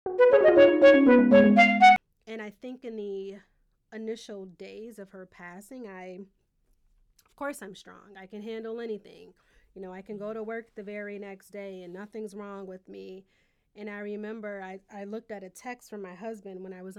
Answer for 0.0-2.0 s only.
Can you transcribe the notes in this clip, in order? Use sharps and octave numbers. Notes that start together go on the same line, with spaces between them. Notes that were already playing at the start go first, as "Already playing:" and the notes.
F#4
B4
G#4 C#5
F#4
D#5
F4
D#4 C#5
D#4
D#4 C#5
C#4
B3 B4
G#3
G#3 C#5
G#3
F5
F#5